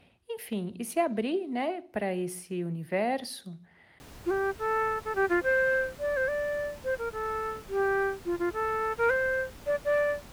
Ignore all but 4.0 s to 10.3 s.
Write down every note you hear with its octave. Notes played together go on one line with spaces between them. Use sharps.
F4
G4
A4
A4
G4
F4
C5
D5
C5
D5
C5
A#4
A4
G4
F4
F4
A4
A#4
C5
D5
D5